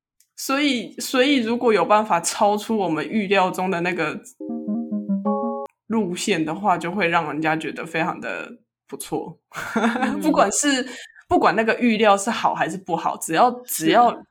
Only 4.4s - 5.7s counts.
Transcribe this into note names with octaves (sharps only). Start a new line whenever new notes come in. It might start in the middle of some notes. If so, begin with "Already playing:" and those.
Already playing: D#4 G4 C5
A#3
G#3
A#3
G#3
G3
G#3 G#4 C#5 G#5 C#6
A#3